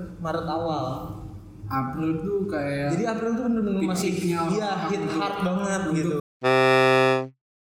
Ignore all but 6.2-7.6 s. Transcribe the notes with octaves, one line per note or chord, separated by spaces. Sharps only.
C3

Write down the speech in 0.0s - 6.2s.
Maret awal. April tuh kayak Jadi April tuh bener-bener masih iya hit hard banget gitu.